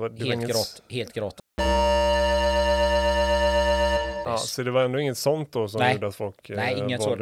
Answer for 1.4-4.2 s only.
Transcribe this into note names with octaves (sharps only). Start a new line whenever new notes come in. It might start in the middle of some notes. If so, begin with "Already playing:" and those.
C2 D5 A#5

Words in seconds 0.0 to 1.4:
Helt, inget- grat, helt gratis.